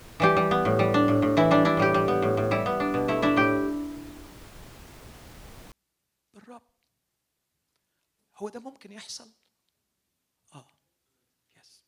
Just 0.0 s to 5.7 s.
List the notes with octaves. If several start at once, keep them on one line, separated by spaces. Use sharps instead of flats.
E3 G3 G4
G3
B3
A2
G3
D4
A2
A2
E3 E4
G3 D4
D4 E4
A2 G3 G4
G3
B3
A2
A2
G3 E4
B3
D4
B2
A3 E4
D4 E4 E5
A2 G4 G5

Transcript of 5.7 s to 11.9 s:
بالرب. هو ده ممكن يحصل؟ آه يس